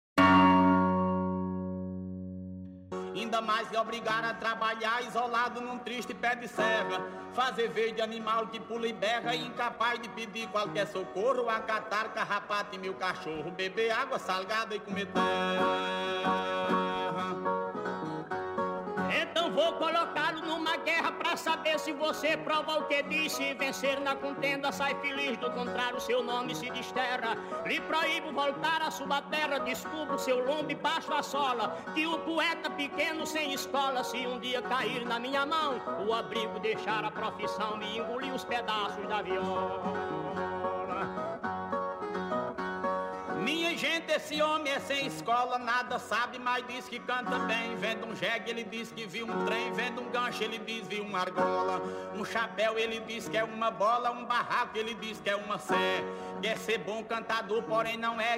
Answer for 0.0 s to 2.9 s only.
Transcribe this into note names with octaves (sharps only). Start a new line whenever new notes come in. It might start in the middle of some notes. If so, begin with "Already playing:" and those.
F#2 C#5